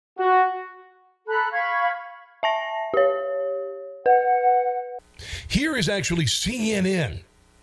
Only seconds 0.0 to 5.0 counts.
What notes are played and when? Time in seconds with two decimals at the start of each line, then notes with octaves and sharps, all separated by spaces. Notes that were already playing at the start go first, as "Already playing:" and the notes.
0.19 F#4
1.27 A4 A#5 B5 F#6
1.52 F5 B5 C#6 G#6
2.43 E5 A5 A#6
2.94 G4 C#5
4.06 B4 F#5